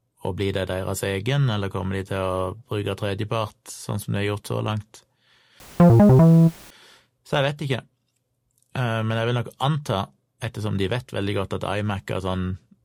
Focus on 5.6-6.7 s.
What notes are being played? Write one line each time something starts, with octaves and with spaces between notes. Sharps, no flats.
F3
A#2
G#3
C3
E3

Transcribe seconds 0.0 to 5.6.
og blir det deres egen, eller kommer de til å bruke tredjepart, sånn som de har gjort så langt?